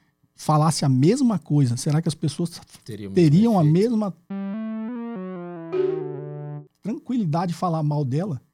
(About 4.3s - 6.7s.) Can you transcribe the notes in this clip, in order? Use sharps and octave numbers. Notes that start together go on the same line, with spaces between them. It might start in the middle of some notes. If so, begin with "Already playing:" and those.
Already playing: G3
A3
B3
A#3
F#3
F3
E3
F#4
D3 G4
D#3
D3
C#3
D3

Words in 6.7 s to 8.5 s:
tranquilidade de falar mal dela?